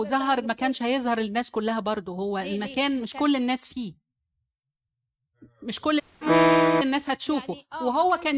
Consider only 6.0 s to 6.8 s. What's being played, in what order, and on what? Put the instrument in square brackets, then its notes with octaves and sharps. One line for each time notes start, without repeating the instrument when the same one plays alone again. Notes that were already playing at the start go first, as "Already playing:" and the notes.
[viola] E3 D#4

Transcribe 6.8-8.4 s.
الناس هتشوفه يعني آه، وهو كان